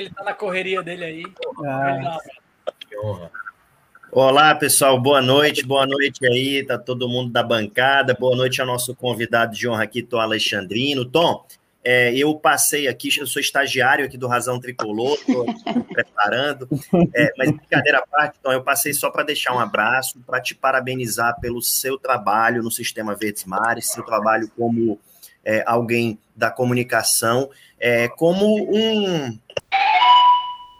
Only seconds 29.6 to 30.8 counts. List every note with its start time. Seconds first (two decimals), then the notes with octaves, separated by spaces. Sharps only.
29.72 G5
29.79 G#5
29.86 A5
29.93 F#5
30.00 B5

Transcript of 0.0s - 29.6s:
ele está na correria dele aí. Ah. Que honra. Olá, pessoal, boa noite, boa noite aí, tá todo mundo da bancada, boa noite ao nosso convidado de honra aqui, Tom Alexandrino. Tom, é, eu passei aqui, eu sou estagiário aqui do Razão Tricolor, estou preparando, é, mas brincadeira à parte, então eu passei só para deixar um abraço, para te parabenizar pelo seu trabalho no Sistema Verdes Mares, seu trabalho como é, alguém da comunicação, é, como um,